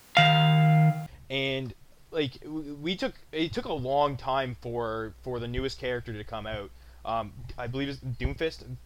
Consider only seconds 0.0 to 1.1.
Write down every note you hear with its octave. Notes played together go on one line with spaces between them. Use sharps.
D#3 F5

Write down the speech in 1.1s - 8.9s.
and like we took it took a long time for for the newest character to come out. Um, i believe it's doomfist.